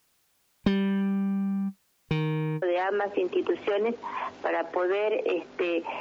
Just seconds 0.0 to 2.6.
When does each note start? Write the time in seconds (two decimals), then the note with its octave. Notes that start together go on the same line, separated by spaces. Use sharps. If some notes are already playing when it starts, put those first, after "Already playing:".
0.66 G3
2.11 D#3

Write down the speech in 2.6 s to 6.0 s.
de ambas instituciones para poder este,